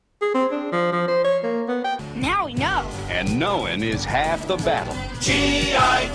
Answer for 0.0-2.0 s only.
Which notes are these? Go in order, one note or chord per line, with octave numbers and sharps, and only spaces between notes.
G#4
C4
D4
F3
F3
C5
C#5
A#3
B3
G5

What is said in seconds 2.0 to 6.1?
Now we know. And knowing is half the battle. G.I.